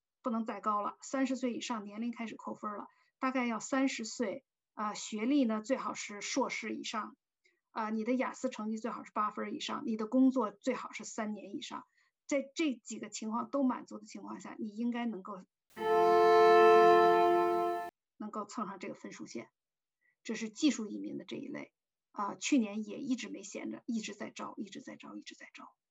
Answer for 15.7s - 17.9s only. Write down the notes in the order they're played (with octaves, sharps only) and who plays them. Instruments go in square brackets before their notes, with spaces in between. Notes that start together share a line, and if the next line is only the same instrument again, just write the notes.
[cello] F4 A4